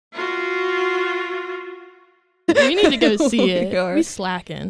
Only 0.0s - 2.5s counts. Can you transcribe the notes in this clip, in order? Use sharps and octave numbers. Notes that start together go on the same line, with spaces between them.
F4 F#4